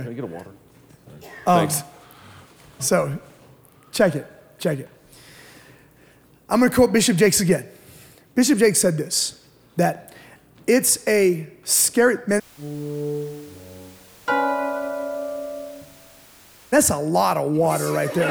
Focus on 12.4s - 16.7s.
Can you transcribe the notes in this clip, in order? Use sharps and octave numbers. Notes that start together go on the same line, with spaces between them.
D3
F#2
C#4 B4 C#5 D5 E5 G#5 C6 F6